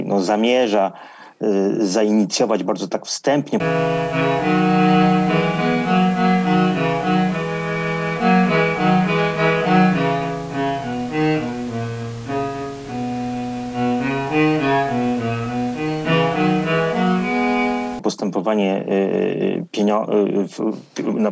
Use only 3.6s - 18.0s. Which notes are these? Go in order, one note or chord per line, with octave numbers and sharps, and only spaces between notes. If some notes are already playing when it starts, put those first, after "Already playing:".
Already playing: C#3 E3
C#3 E3
D#3 F#3
E3 G#3
G#3 B3
F#3 A#3
F#3 A#3
D#3 F#3
C#3 E3
D#3 F#3
E3 G#3
F#3 A#3
E3 G#3
D#3 F#3
E3 G#3
E3 G#3
D#3 F#3
C#3 E3
C#3
B2
D#3
B2
A#2
C#3
B2
B2
C#3
D#3
C#3
B2
A#2
B2
D#3
C#3 E3
D#3 F#3
E3 G#3
F#3 A#3
G#3 B3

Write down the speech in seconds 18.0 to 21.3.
postępowanie na